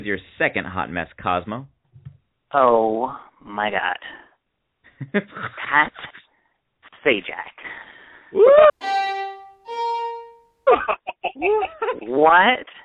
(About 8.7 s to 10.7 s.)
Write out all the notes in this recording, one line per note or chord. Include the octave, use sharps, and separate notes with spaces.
G4
A#4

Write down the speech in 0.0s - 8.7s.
your second hot mess, Cosmo? Oh my god. Pat Sajak.